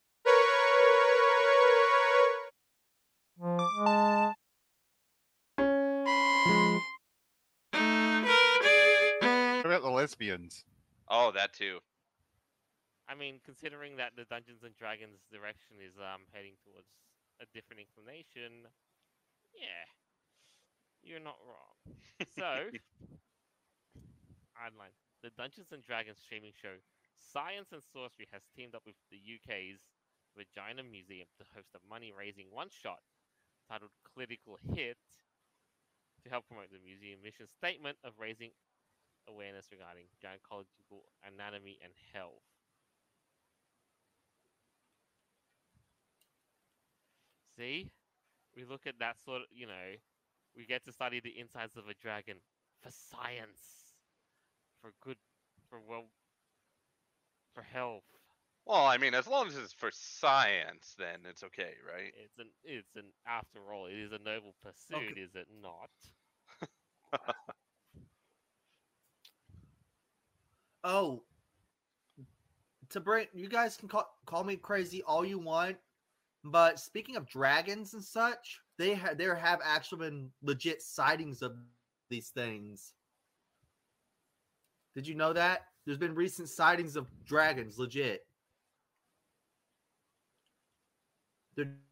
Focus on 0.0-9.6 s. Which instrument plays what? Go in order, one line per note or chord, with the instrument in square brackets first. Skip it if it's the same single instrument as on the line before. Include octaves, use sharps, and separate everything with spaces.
[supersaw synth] A#4 B4 C#5 C#6
[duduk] F3
[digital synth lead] D6
[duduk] G#3
[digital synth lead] A5
[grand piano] C#4
[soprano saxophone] B5 [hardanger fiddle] C6
[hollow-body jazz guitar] F3 G#3
[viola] A3 D#4
A#4 B4
G#4 D5
B3